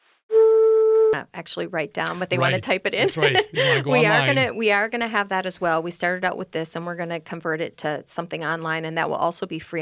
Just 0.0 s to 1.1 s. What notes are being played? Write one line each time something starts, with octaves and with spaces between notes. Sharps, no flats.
A4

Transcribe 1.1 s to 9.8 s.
to actually write down but they right. want to type it in That's right. Go we online. are going to we are to have that as well we started out with this and we're going to convert it to something online and that will also be free